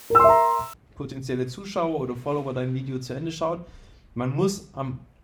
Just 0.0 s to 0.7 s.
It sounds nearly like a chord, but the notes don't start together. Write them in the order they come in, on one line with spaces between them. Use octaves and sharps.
A#4 E6 C6 E5 A#5